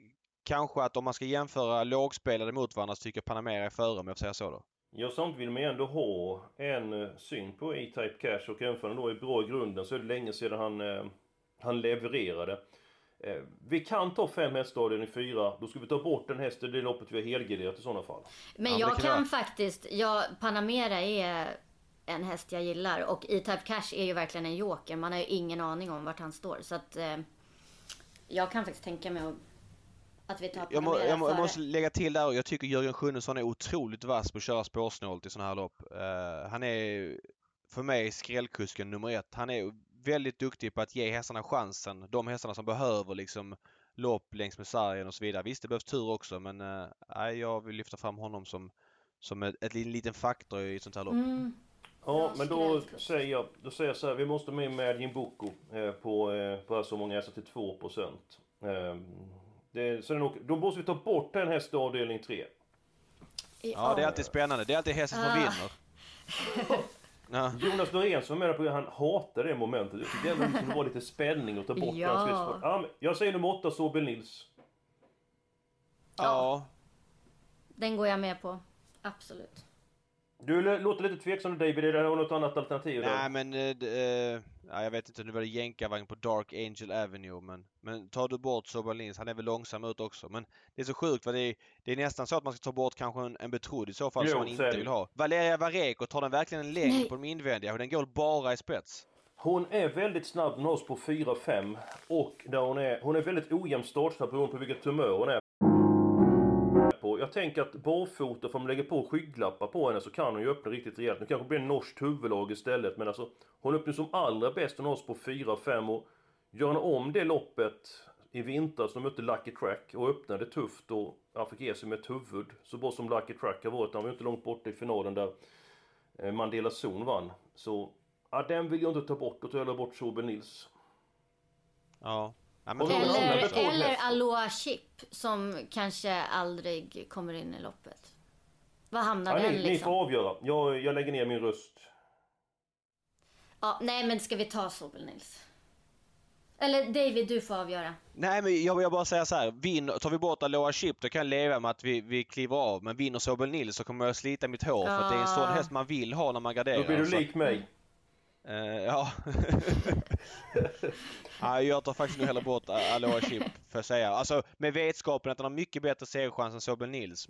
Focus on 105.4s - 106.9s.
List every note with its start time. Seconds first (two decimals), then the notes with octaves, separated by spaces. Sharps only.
105.61 G#2 D#3 F#3 C#4 F4
106.17 C2 A#2 F#3 C#4 F#4
106.74 F#3 C4 D#4 F#4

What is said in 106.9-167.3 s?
på. Jag tänker att barfota, för om man lägger på skygglappar på henne så kan hon ju öppna riktigt rejält. Nu kanske det blir en norskt huvudlag istället men alltså hon öppnar som allra bäst hon oss på 4-5 och gör hon om det loppet i vintras, de mötte Lucky Track och öppnade tufft och Han fick ge sig med ett huvud. Så bra som Lucky Track har varit, han var ju inte långt borta i finalen där eh, Mandela Zon vann. Så ja, den vill jag inte ta bort, då tar jag bort Sobel Nils. Ja. ja men Eller, eller. Aloha Chip som kanske aldrig kommer in i loppet. Vad hamnar Ja, den ni, ni liksom? får avgöra. Jag, jag lägger ner min röst. Ja, nej men ska vi ta Sobel Nils? Eller David, du får avgöra. Nej men jag vill bara säga så här. Vin, tar vi bort Aloha Chip då kan jag leva med att vi, vi kliver av. Men vinner Sobel Nils så kommer jag slita mitt hår. För att det är en sån häst man vill ha när man garderar. Då blir du lik mig. Eh, ja. ja. Jag tar faktiskt nog hellre bort Aloha Chip för att säga. Alltså med vetskapen att han har mycket bättre segerchans än Sobel Nils.